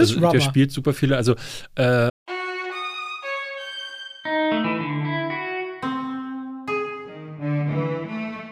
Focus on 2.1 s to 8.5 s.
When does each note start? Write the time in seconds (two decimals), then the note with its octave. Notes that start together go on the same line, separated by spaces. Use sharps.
2.28 F#4
2.72 D#6
3.23 C#5
3.58 G6
4.25 D#4
4.52 A3
4.64 E3
4.80 D3
5.05 E4
5.30 F#4
5.82 C4
6.68 G#4
7.07 D#3
7.39 D3
7.70 E3
8.08 A3